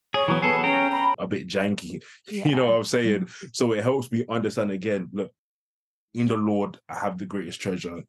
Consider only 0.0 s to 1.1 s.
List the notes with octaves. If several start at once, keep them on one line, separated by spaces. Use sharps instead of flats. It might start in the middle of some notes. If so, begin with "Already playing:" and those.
G#4 C#5
E3 F#3 B3
B3 G#4 A4
C#4 G5 A#5
B5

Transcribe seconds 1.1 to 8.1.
a bit janky. You know what I'm saying? So it helps me understand again, look, in the Lord, I have the greatest treasure.